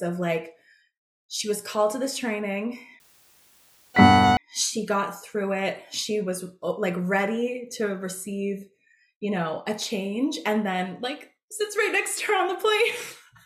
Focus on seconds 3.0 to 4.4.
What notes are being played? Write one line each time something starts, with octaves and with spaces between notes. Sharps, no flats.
E1 G2 F#5 B6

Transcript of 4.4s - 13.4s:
She got through it. She was oh, like ready to receive, you know, a change. And then like sits right next to her on the plane.